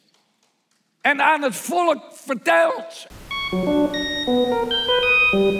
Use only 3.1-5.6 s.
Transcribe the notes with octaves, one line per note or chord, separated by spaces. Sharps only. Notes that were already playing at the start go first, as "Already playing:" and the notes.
C#6
F#3
D4
A#6
B3
A#4
G6
B4
D#6
G3